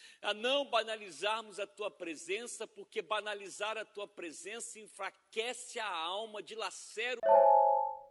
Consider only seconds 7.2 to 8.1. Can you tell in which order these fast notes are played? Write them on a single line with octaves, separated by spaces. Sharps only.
E5 C#5 A5 C5 G#5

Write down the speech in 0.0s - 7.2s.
a não banalizarmos a tua presença, porque banalizar a tua presença enfraquece a alma, dilacera